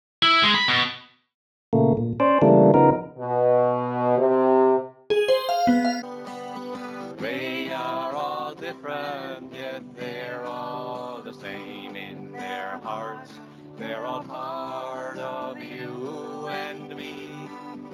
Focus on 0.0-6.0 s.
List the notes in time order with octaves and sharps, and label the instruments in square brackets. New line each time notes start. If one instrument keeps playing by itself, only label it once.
[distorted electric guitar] E4
G#3
B5
B2
[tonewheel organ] A#2 C#3 A3 A#3
A#2
C#4 C5 D5
C#3 E3 G3 A3 A#3 D4
C#3 F3 B3 D#4 A#4
[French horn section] B2
C3
[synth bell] G#4
C5
F5
B3
F5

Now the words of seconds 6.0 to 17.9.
They are all different, yet they're all the same in their hearts. They're all part of you and me.